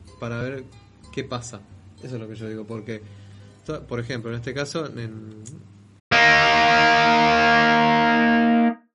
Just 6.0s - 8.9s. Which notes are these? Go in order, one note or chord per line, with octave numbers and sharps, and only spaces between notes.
A#3 D#4